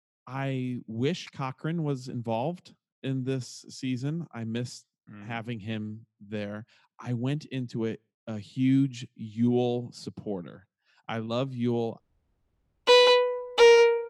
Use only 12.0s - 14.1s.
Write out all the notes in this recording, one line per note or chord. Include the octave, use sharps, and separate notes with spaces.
B4
A#4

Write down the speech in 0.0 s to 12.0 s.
I wish Cochran was involved in this season. I missed Mm. having him there. I went into it a huge Yul supporter. I love Yul.